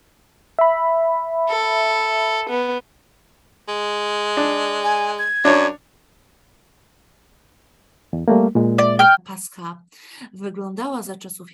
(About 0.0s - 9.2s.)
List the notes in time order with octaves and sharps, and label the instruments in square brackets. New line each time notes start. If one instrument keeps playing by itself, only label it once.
[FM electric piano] E5 B5
[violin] A4
B3
[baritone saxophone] G#3
[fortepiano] D4
[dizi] G#5
G#6
[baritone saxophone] F#2 [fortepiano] D4 C#5
[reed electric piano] E2
G3 A3 A#3
A#2 G#3
[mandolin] D5
G5 F6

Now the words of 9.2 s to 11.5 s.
Pascha wyglądała za czasów